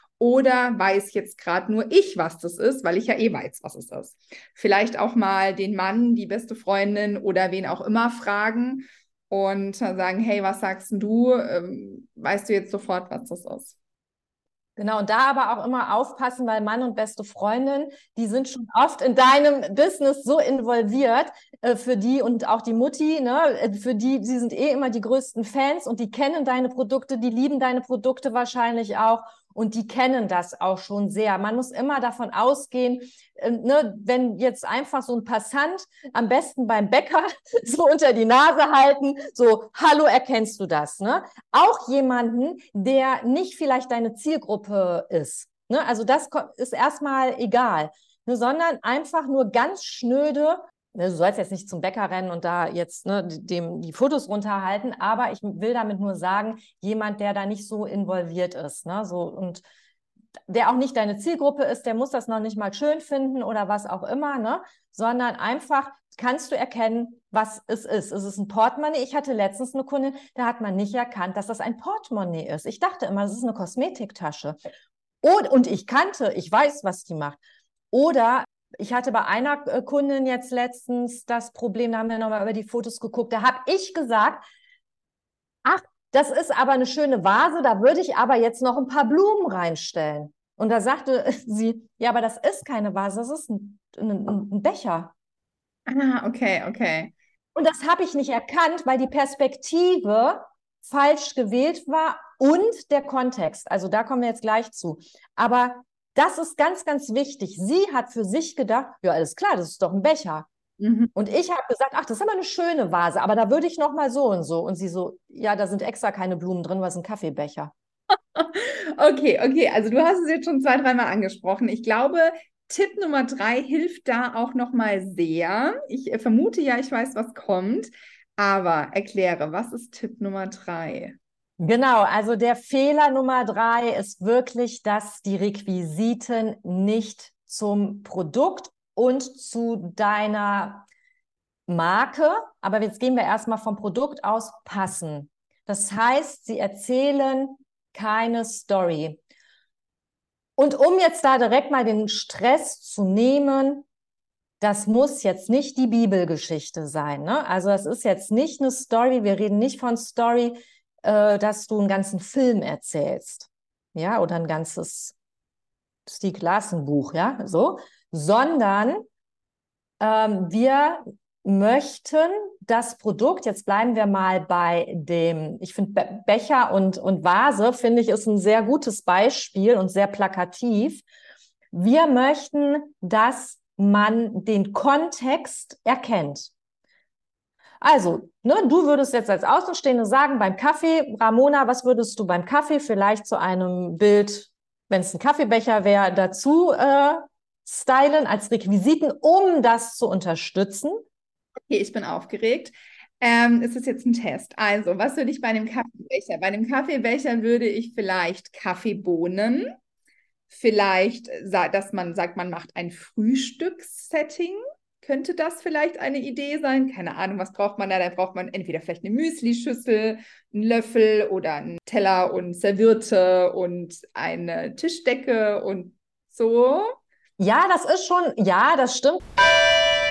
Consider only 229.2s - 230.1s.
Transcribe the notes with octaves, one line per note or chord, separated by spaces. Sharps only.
D5 E5 B5 G6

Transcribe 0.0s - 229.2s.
Oder weiß jetzt gerade nur ich, was das ist, weil ich ja eh weiß, was es ist. Vielleicht auch mal den Mann, die beste Freundin oder wen auch immer fragen und sagen, hey, was sagst du? Ähm, weißt du jetzt sofort, was das ist? Genau, und da aber auch immer aufpassen, weil Mann und beste Freundin, die sind schon oft in deinem Business so involviert, äh, für die und auch die Mutti, ne, äh, für die, sie sind eh immer die größten Fans und die kennen deine Produkte, die lieben deine Produkte wahrscheinlich auch und die kennen das auch schon sehr. Man muss immer davon ausgehen, äh, ne, wenn jetzt einfach so ein Passant am besten beim Bäcker so unter die Nase halten, so, hallo, erkennst du das? Ne? Auch jemanden, der nicht vielleicht deine Zielgruppe ist. Ne? Also das ist erstmal egal, ne, sondern einfach nur ganz schnöde Ne, du sollst jetzt nicht zum Bäcker rennen und da jetzt ne, dem die Fotos runterhalten, aber ich will damit nur sagen, jemand, der da nicht so involviert ist, ne, so und der auch nicht deine Zielgruppe ist, der muss das noch nicht mal schön finden oder was auch immer, ne, sondern einfach kannst du erkennen, was es ist. Ist es ein Portemonnaie? Ich hatte letztens eine Kundin, da hat man nicht erkannt, dass das ein Portemonnaie ist. Ich dachte immer, das ist eine Kosmetiktasche. Und, und ich kannte, ich weiß, was die macht. Oder ich hatte bei einer äh, Kundin jetzt letztens das Problem, da haben wir nochmal über die Fotos geguckt, da habe ich gesagt, ach, das ist aber eine schöne Vase, da würde ich aber jetzt noch ein paar Blumen reinstellen. Und da sagte sie, ja, aber das ist keine Vase, das ist ein, ein, ein Becher. Ah, okay, okay. Und das habe ich nicht erkannt, weil die Perspektive falsch gewählt war und der Kontext. Also da kommen wir jetzt gleich zu. Aber das ist ganz, ganz wichtig. Sie hat für sich gedacht, ja, alles klar, das ist doch ein Becher. Mhm. Und ich habe gesagt, ach, das ist aber eine schöne Vase, aber da würde ich noch mal so und so. Und sie so, ja, da sind extra keine Blumen drin, was ein Kaffeebecher. okay, okay, also du hast es jetzt schon zwei, dreimal angesprochen. Ich glaube, Tipp Nummer drei hilft da auch noch mal sehr. Ich äh, vermute ja, ich weiß, was kommt, aber erkläre, was ist Tipp Nummer drei? Genau, also der Fehler Nummer drei ist wirklich, dass die Requisiten nicht zum Produkt und zu deiner Marke, aber jetzt gehen wir erstmal vom Produkt aus, passen. Das heißt, sie erzählen keine Story. Und um jetzt da direkt mal den Stress zu nehmen, das muss jetzt nicht die Bibelgeschichte sein. Ne? Also es ist jetzt nicht eine Story, wir reden nicht von Story, äh, dass du einen ganzen Film erzählst, ja, oder ein ganzes Stieg Larsen Buch, ja, so, sondern ähm, wir möchten das Produkt, jetzt bleiben wir mal bei dem, ich finde Be Becher und, und Vase, finde ich, ist ein sehr gutes Beispiel und sehr plakativ. Wir möchten, dass man den Kontext erkennt. Also, ne, du würdest jetzt als Außenstehende sagen, beim Kaffee, Ramona, was würdest du beim Kaffee vielleicht zu einem Bild, wenn es ein Kaffeebecher wäre, dazu äh, stylen als Requisiten, um das zu unterstützen? Okay, ich bin aufgeregt. Ähm, ist jetzt ein Test? Also, was würde ich bei einem Kaffeebecher? Bei einem Kaffeebecher würde ich vielleicht Kaffeebohnen, vielleicht, dass man sagt, man macht ein Frühstückssetting könnte das vielleicht eine Idee sein? Keine Ahnung, was braucht man da? Da braucht man entweder vielleicht eine Müslischüssel, einen Löffel oder einen Teller und Serviette und eine Tischdecke und so. Ja, das ist schon, ja, das stimmt.